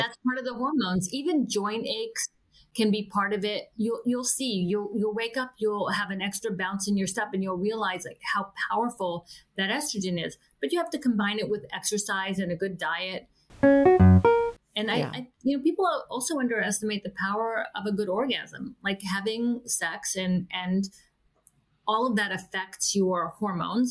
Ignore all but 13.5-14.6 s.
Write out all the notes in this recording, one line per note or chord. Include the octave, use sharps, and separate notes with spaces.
C#4
F#4
F#2
A#4